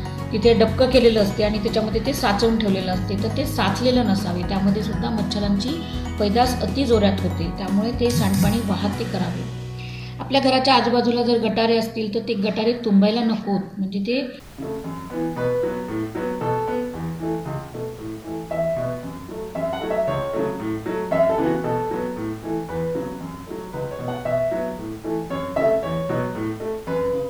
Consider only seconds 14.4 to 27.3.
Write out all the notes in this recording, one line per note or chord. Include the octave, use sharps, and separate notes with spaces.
C#3 A3
F#2
E3 B3
B2 B4
F#3 B3
A2
F#3 B3
B2 A4
B3
E2
E3 A3
C#2
B2 A3
A2
E3 A3
E2 E5
B2 B3
F#2
F#3 A3
F#2 E5
F#5
F#3 A3
E5
C#2 C#5
C#3 F#3 A3
A2
F#3 A3
F#2 E5
A4
C#3 E3 B3
F#4
B2 A4
F#3 B3
A2
E3 A3
E2 B4
C#3 F#3 B3
F#2
F#3 A3
C#2 B4
C#5
B2 B3
F#5
B2 E5
F#3 B3
A2
E3 A3
F#2 C#5
C#3 A3 E5
E2 C#5
B2 F#3 B3
A2
A3
F#2 B4
C#3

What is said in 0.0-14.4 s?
तिथे डबकं केलेलं असते आणि त्याच्यामध्ये ते साचवून ठेवलेलं असते तर ते साचलेलं नसावे. त्यामध्ये सुद्धा मच्छरांची पैदास अति जोरात होते. त्यामुळे ते सांडपाणी वाहते करावे. आपल्या घराच्या आजूबाजूला जर गटारे असतील तर ते गटारे तुंबायला नकोत म्हणजे ते